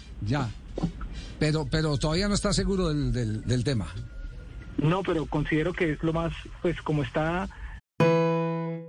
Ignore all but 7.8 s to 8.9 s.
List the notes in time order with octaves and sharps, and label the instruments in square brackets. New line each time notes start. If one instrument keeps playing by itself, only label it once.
[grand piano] E3 [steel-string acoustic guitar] B4